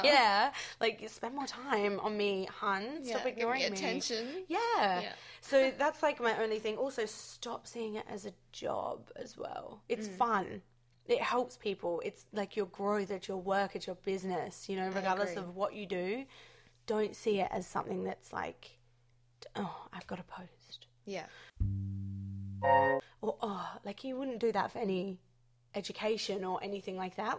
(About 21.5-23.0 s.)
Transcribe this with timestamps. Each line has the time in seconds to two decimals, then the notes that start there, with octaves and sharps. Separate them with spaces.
21.60 G2
22.63 C#3 C5 A#5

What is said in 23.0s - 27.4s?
Or oh, like you wouldn't do that for any education or anything like that.